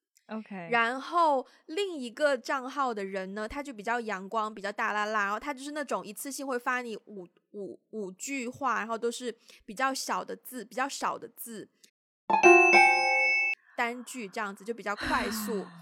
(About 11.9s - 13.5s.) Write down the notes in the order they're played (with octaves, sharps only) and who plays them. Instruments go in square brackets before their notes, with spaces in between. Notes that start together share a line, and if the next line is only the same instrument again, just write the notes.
[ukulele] G#5 A5
[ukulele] F4 F#4 G5 [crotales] E7
[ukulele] C5 G5 G#5 [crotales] C#7